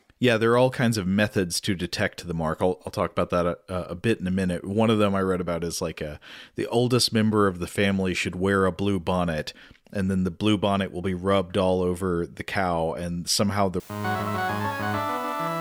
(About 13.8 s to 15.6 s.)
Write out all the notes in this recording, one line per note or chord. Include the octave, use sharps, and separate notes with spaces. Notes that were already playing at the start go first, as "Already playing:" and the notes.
G#2
F#3 F#5
E5
G#2
E5
F#3 F#5
G#2 G#5
C#4 A5
G#5
G#2 F#5
D4 E5
B3
D4
E3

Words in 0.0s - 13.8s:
Yeah, there are all kinds of methods to detect the mark. I'll, I'll talk about that a, a, bit in a minute. One of them I read about is like a, the oldest member of the family should wear a blue bonnet, and then the blue bonnet will be rubbed all over the cow, and somehow the